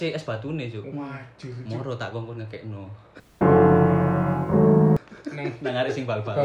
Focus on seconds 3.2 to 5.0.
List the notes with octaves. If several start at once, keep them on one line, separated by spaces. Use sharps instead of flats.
F#1 F#2 D3 F3
G#1 G#2 F#3 A3